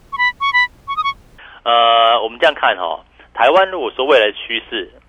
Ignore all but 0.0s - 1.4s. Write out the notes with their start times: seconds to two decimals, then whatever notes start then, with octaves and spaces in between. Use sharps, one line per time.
0.13 C#6
0.18 B5
0.41 C#6
0.53 B5
0.88 C#6
0.97 D#6
1.04 C#6